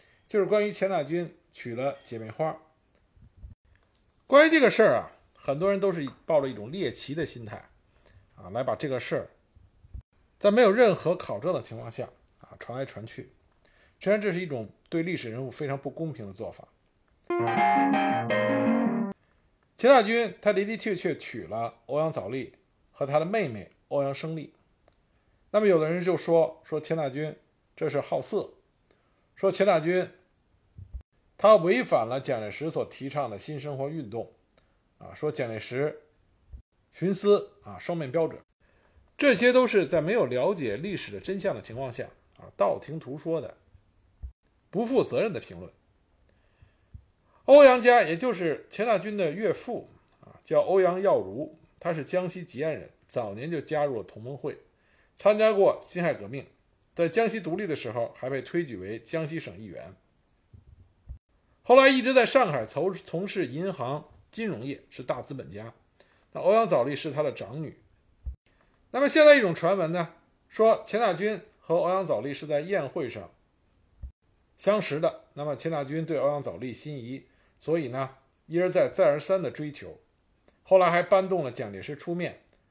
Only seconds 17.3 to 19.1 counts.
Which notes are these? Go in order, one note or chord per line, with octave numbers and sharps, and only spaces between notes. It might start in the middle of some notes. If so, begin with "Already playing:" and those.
Already playing: F4
A#2
G5
G3 F5 G#5
C#4
G3 D#5 G5
A#2
A#2 C5 D#5
C#4
A#3
G3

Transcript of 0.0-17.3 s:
就是关于钱大钧娶了姐妹花，关于这个事儿啊，很多人都是抱着一种猎奇的心态啊，来把这个事儿在没有任何考证的情况下啊传来传去。实际上，这是一种对历史人物非常不公平的做法。